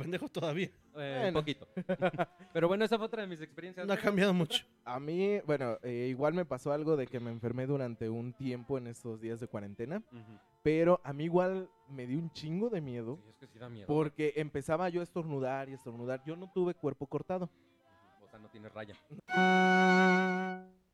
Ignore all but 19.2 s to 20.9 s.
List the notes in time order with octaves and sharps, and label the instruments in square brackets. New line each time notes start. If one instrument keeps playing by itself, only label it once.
[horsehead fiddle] F#3 F#5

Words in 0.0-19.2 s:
pendejo todavía. Eh, Bueno. Un poquito. Pero bueno, esa fue otra de mis experiencias. No ha cambiado mucho. A mí, bueno, eh, igual me pasó algo de que me enfermé durante un tiempo en estos días de cuarentena. Ujú. Pero a mí igual me dio un chingo de miedo. Sí, es que sí da miedo. Porque empezaba yo a estornudar y estornudar. Yo no tuve cuerpo cortado. O sea, no tiene raya.